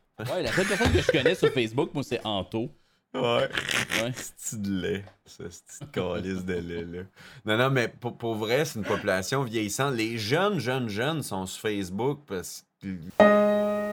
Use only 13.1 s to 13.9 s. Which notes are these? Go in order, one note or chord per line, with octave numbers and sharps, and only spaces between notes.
G#3 D#5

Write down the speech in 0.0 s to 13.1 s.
Ouais, la seule personne que je connais sur Facebook, moi, c'est Anto. Ouais. Ouais. C'est de lait. Ça, c'est une calice de lait, là? Non, non, mais pour, pour vrai, c'est une population vieillissante. Les jeunes, jeunes, jeunes sont sur Facebook parce que